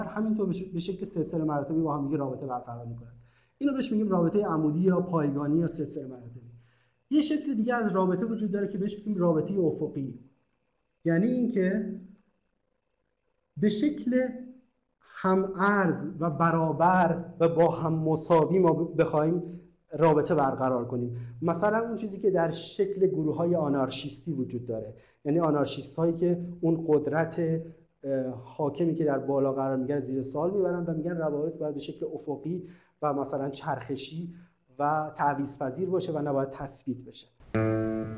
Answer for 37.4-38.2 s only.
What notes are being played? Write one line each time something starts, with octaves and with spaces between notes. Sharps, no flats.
A2